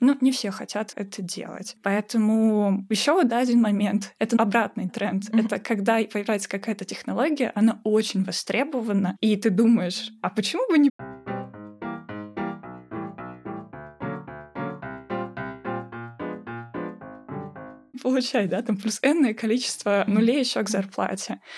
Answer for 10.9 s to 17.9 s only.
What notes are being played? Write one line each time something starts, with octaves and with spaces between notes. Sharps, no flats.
C2
B2 G3 C4
G#2
E3 G3 A#3
G#2
E3 G3 A#3
B1
A2 E3 G3
B1
A2 E3 G3
D2
D3 F#3 A#3 C#4
D2
D3 F#3 A#3 C#4
C2
A#2 G3 C4 F4
C2
A#2 G3 C4 F4
A#2
F3 G#3 B3 D4
A#2
F3 G#3 B3 D4
G#1
F#2 D3 G3
G#1